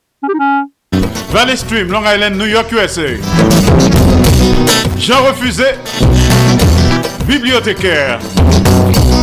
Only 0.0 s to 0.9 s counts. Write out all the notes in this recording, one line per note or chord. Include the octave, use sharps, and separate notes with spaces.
C#4
G4
D#4
C#4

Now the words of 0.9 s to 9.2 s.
Valley Stream, Long Island, New York, USA. Jean Refusé, bibliothécaire.